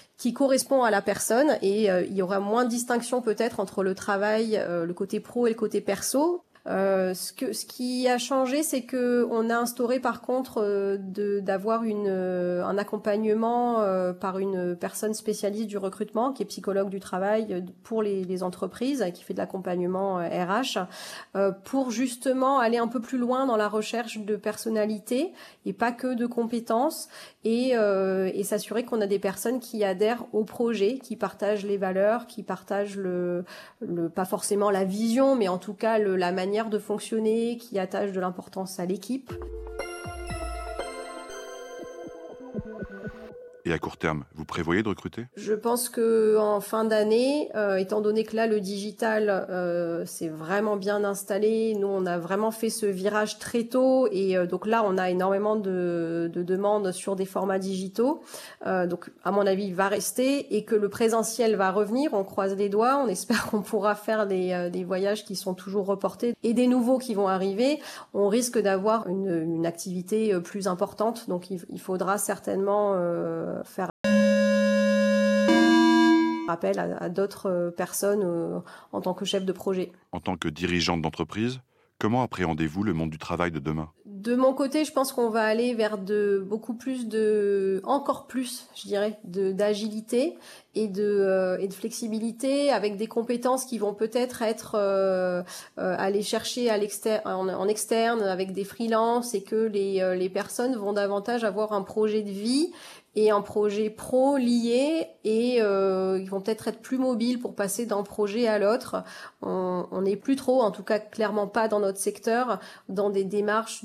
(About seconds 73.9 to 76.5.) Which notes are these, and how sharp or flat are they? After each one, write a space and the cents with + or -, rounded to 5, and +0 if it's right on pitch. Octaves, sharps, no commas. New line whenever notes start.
G#3 -5 C#5 +0
A#3 +0 E4 -20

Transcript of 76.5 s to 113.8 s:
appel à, d'autres euh, personnes euh, en tant que chef de projet. En tant que dirigeante d'entreprise, Comment appréhendez-vous le monde du travail de demain? De mon côté, je pense qu'on va aller vers de beaucoup plus de, encore plus, je dirais, de d'agilité et de et de flexibilité avec des compétences qui vont peut-être être, euh, aller chercher à l'externe, en, en, externe avec des freelances et que les les personnes vont davantage avoir un projet de vie et un projet pro lié et euh, ils vont peut-être être plus mobiles pour passer d'un projet à l'autre. On n'est plus trop, en tout cas clairement pas dans notre secteur, dans des démarches